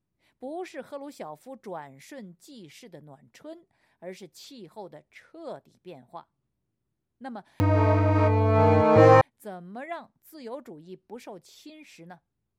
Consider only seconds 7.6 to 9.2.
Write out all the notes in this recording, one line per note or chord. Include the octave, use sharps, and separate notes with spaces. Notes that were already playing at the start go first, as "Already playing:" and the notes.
Already playing: G2 D#4
A3
A3
D#3
A2 C4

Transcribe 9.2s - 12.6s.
怎么让自由主义不受侵蚀呢？